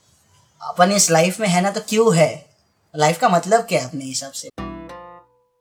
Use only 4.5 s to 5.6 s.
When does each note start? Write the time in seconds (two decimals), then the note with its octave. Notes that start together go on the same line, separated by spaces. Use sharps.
4.58 B1 B2 E3 G3 D4
4.89 F3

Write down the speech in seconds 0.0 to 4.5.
अपन इस लाइफ में है ना तो क्यों है? लाइफ का मतलब क्या है अपने हिसाब से?